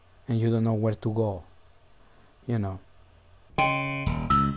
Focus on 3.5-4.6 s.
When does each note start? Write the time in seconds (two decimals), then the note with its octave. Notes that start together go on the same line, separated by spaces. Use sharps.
3.58 C#3 D#5 G5 C6
4.06 D#1
4.30 C#2 E6